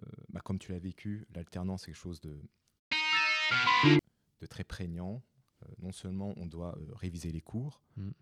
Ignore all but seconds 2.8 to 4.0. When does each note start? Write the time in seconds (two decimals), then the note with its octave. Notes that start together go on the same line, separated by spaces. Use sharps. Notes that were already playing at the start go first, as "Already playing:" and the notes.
2.92 D#4
3.13 E6 A6 E7
3.51 B2 B3 F6
3.66 B3 D4 B5 C6
3.83 D3 E3 A#3 D#4 F4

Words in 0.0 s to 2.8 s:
bah, comme tu l'as vécu, l'alternance est quelque chose de,